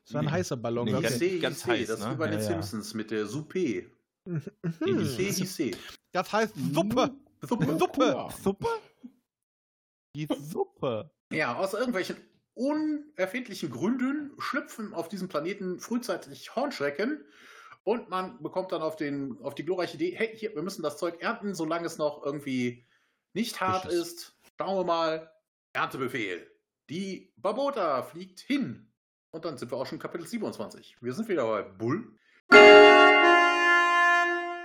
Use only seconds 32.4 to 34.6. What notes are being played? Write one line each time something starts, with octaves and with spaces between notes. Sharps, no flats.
D4 F#4 G#4 D#5 F5 F6 C7 F7
F4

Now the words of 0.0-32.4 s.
Es war ein Nee. heißer Ballon. Nee, ganz- ich. Hisse, ganz heiß, das ist ne? wie bei den Ja, ja. Simpsons mit der Soupe. Hisse, Hisse. Das heißt Suppe. Suppe. Suppe. Suppe? Die Suppe. Ja, aus irgendwelchen unerfindlichen Gründen schlüpfen auf diesem Planeten frühzeitig Hornschrecken und man bekommt dann auf, den, auf die glorreiche Idee, hey, hier, wir müssen das Zeug ernten, solange es noch irgendwie nicht hart Frisch ist. Schauen wir mal. Erntebefehl. Die Babota fliegt hin. Und dann sind wir auch schon Kapitel 27. Wir sind wieder bei Bull.